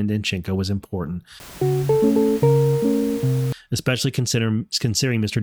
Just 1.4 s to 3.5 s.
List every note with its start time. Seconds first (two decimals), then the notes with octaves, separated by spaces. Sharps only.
1.61 C#3 F#4
1.89 A4
2.02 A3 C#4
2.16 A4
2.42 C#3 A#4
2.82 A3 C#4
3.23 C3